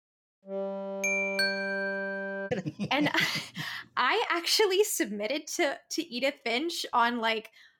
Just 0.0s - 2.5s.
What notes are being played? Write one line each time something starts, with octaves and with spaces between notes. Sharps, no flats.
G3
D7
G6